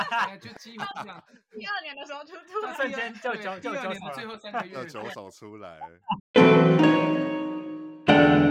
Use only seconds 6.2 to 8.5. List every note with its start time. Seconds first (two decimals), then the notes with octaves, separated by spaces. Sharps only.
6.36 E3 F#3 C4 A4 B4
6.79 D#4 C#5
8.08 E2 D3 G#3 D4 F#5 G5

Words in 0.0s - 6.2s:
就基本上第二年的时候就突然瞬间就九就第二年的最后三个月就九首出来，对